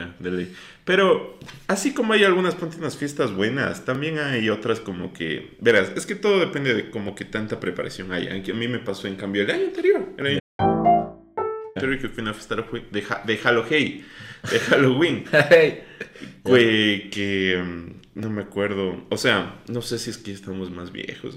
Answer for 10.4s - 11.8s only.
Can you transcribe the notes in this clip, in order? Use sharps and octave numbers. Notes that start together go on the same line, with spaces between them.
A1 A2 E3 G3 G5
F5
A4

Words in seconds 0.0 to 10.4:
ajá, de ley. Pero así como hay algunas ponte unas fiestas buenas, también hay otras como que, verás, es que todo depende de como que tanta preparación haya. A mí me pasó en cambio el año anterior, el año Ya.